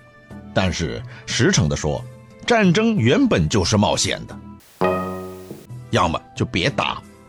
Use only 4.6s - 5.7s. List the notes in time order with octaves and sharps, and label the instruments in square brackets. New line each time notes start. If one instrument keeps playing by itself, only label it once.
[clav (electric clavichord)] F#2 D#5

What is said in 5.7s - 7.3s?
要么就别打，